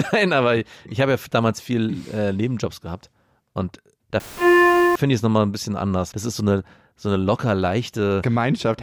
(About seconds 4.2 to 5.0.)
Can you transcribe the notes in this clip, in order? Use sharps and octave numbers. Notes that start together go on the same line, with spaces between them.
F4